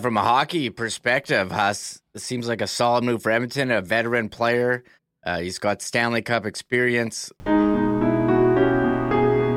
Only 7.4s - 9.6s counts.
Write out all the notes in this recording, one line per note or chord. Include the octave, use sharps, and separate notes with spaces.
G#3 D#4
B2 D#4
B2 E4
B2 F#4
C#4 G4
B2
B2 G#4
B2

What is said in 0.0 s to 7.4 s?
from a hockey perspective, Huss, it seems like a solid move for Edmonton, a veteran player. Uh, he's got Stanley Cup experience,